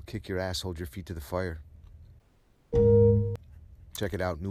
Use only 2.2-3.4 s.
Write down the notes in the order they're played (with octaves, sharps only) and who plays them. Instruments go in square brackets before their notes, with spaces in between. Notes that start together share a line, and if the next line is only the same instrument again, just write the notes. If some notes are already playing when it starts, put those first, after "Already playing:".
[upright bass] D#1 G#2 [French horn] A#4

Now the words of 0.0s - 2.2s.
kick your ass, hold your feet to the fire.